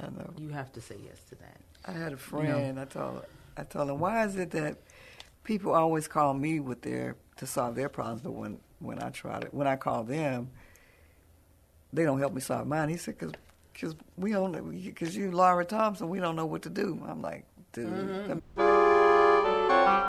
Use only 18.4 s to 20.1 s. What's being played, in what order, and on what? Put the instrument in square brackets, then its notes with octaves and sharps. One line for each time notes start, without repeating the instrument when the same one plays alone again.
[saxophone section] G3 D5 [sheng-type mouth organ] F4 G#4
[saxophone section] F#3 [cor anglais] A4 [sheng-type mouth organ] D5
[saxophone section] C4 F4 F#5 [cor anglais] C#5
[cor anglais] G3 [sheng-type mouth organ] G5